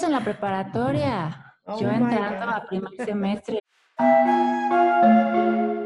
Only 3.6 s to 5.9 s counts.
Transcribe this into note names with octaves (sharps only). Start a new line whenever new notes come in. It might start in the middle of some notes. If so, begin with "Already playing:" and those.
B3 E5 A#5
F4 G#5
F4 F5
A3 C#5
F4 G#4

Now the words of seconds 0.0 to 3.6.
en la preparatoria. Oh yo entrando a primer semestre,